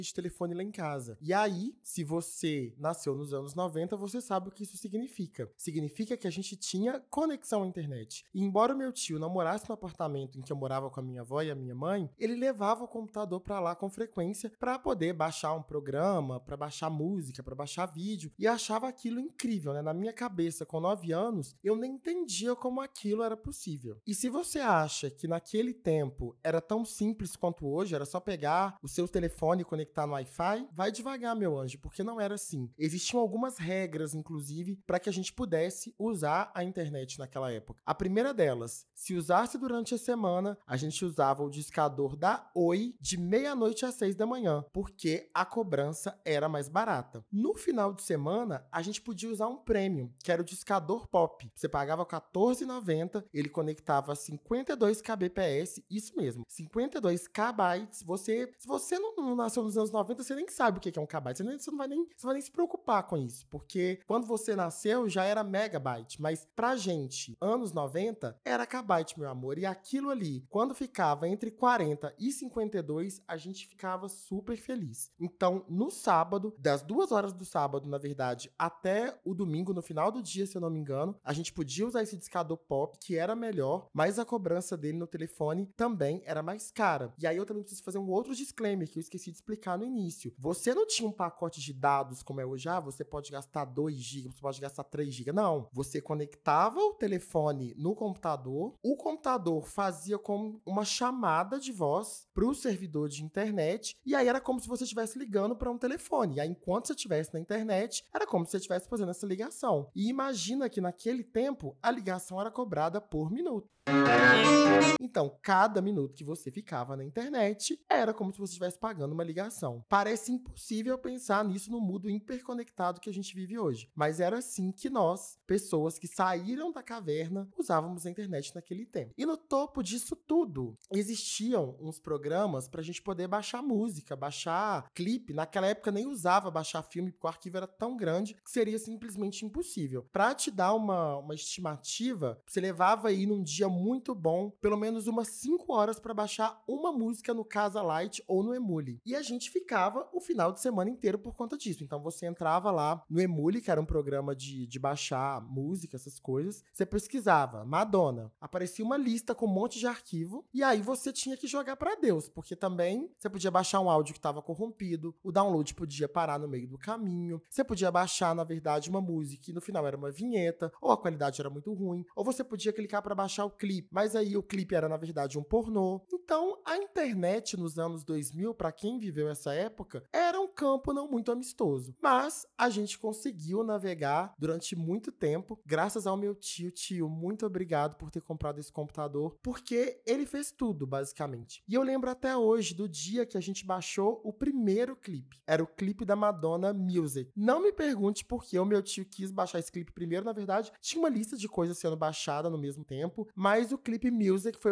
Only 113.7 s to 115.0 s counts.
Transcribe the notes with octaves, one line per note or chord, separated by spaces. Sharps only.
C#3
A#2
B2
A3
D4
G2
D#4